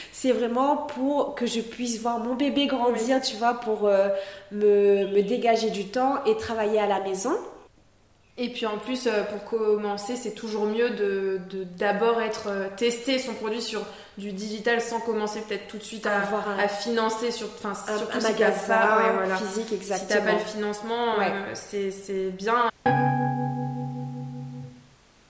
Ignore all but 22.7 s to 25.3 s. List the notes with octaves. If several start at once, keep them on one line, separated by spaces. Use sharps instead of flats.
C#3 B3 B4 G5 G#5 G#6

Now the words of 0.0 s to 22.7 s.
C'est vraiment pour que je puisse voir mon bébé grandir, tu vois, pour euh, me, me dégager du temps et travailler à la maison. Et puis en plus, euh, pour commencer, c'est toujours mieux de d'abord être euh, testé son produit sur du digital sans commencer peut-être tout de suite à, avoir à financer sur, enfin surtout un magasin physique exactement. Si t'as pas le financement, euh, c'est bien.